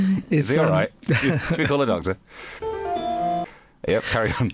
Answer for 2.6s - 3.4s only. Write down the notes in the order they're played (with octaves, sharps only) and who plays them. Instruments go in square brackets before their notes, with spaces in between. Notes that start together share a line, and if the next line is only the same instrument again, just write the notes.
[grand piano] A4
G4
F4
[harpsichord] A#3 [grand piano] E4
[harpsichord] F3